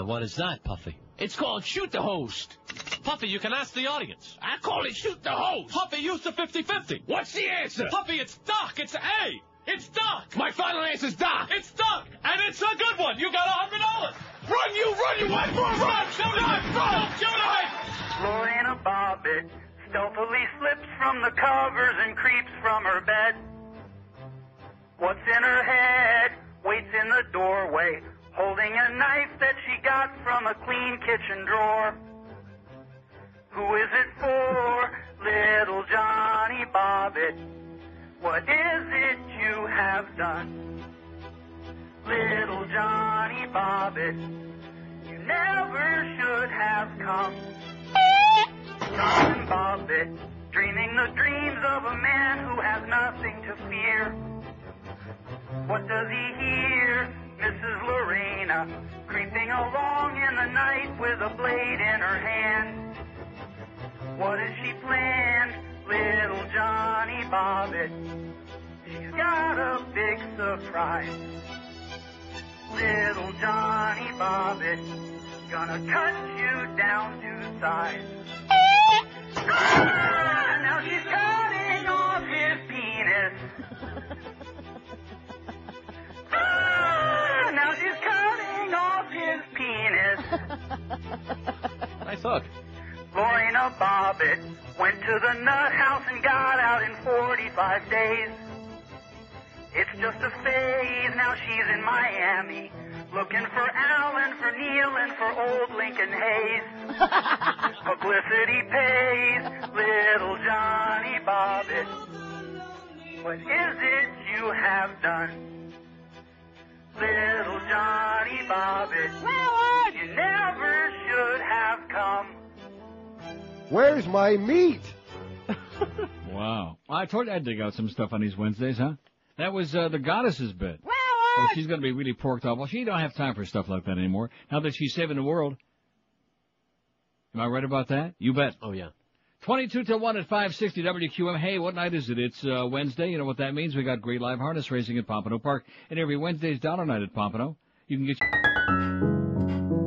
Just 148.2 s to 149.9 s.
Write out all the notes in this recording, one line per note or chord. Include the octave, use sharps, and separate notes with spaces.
B6
A#6
G#6
F#6
F#2 E6
C#3 E3 G#3
F#2
E3